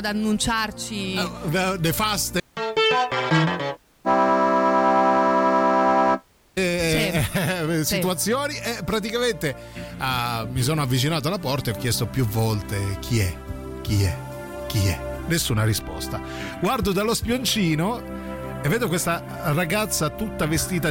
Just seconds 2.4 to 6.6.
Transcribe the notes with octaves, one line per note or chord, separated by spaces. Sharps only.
A3
A4
B3
B2
D#3
F2
C#3
G3 C4 E4